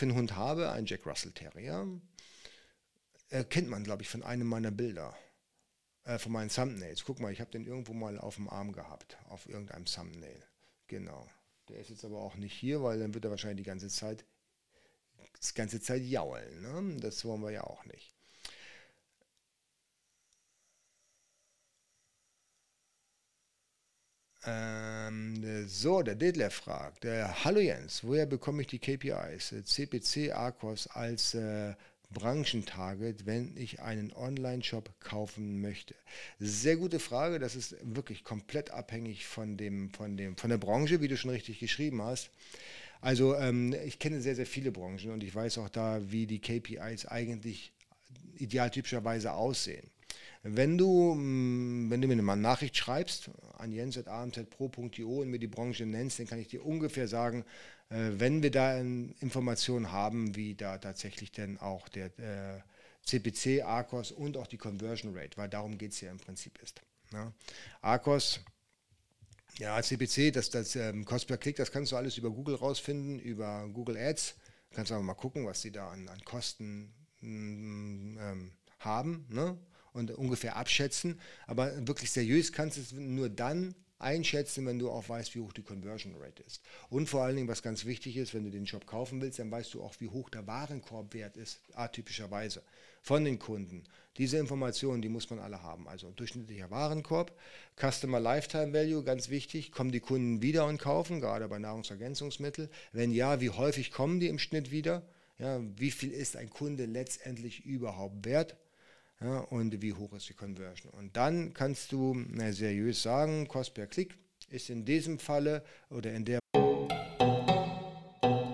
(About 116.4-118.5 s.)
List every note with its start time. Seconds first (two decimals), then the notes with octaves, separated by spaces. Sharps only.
116.55 C#2
116.90 F5
117.20 B2
117.48 F#3
118.23 B2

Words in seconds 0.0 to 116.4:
für einen Hund habe. Ein Jack Russell Terrier. Äh, kennt man, glaube ich, von einem meiner Bilder. Äh, von meinen Thumbnails. Guck mal, ich habe den irgendwo mal auf dem Arm gehabt. Auf irgendeinem Thumbnail. Genau. Der ist jetzt aber auch nicht hier, weil dann wird er wahrscheinlich die ganze Zeit, die ganze Zeit jaulen. Ne? Das wollen wir ja auch nicht. Ähm, so, der Detlef fragt, äh, hallo Jens, woher bekomme ich die KPIs, CPC, Arcos als äh, Branchentarget, wenn ich einen Online-Shop kaufen möchte? Sehr gute Frage, das ist wirklich komplett abhängig von, dem, von, dem, von der Branche, wie du schon richtig geschrieben hast. Also ähm, ich kenne sehr, sehr viele Branchen und ich weiß auch da, wie die KPIs eigentlich idealtypischerweise aussehen. Wenn du, mm, wenn du mir eine Nachricht schreibst an jens.amzpro.io und mir die Branche nennst, dann kann ich dir ungefähr sagen, wenn wir da Informationen haben, wie da tatsächlich denn auch der äh, CPC, ARCOS und auch die Conversion Rate, weil darum geht es ja im Prinzip ist. Ne? ARCOS, ja, CPC, das, das ähm, Cost per Klick, das kannst du alles über Google rausfinden, über Google Ads. Du kannst aber mal gucken, was sie da an, an Kosten mm, ähm, haben. Ne? und ungefähr abschätzen. Aber wirklich seriös kannst du es nur dann einschätzen, wenn du auch weißt, wie hoch die Conversion Rate ist. Und vor allen Dingen, was ganz wichtig ist, wenn du den Job kaufen willst, dann weißt du auch, wie hoch der Warenkorbwert ist, atypischerweise, von den Kunden. Diese Informationen, die muss man alle haben. Also durchschnittlicher Warenkorb, Customer Lifetime Value, ganz wichtig, kommen die Kunden wieder und kaufen, gerade bei Nahrungsergänzungsmitteln. Wenn ja, wie häufig kommen die im Schnitt wieder? Ja, wie viel ist ein Kunde letztendlich überhaupt wert? Ja, und wie hoch ist die Conversion. Und dann kannst du na, seriös sagen, Kost per Klick ist in diesem Falle oder in der